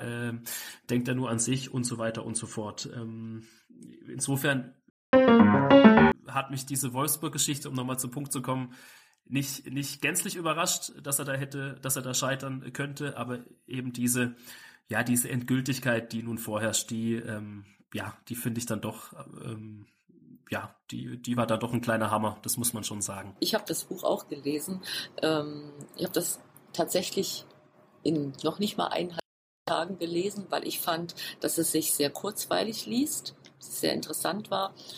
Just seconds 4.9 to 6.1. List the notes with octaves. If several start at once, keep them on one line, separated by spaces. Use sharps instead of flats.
C4
A#3
G#2
C#3
C#4
A3
D#2